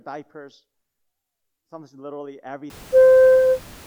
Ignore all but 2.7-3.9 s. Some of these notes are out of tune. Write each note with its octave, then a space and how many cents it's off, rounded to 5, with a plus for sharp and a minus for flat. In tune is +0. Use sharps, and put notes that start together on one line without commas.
C5 -15